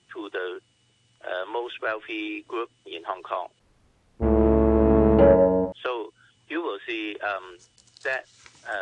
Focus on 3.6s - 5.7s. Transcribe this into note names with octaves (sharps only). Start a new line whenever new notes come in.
C#2 A2
F#2